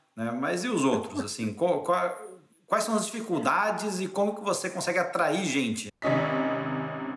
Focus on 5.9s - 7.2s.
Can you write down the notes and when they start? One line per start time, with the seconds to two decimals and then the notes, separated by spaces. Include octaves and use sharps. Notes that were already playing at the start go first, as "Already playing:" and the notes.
6.02 G#1 C3 C#4 D#5 B6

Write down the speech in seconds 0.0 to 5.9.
né? mas e os outros? Assim, qual, qual, quais são as dificuldades e como que você consegue atrair gente?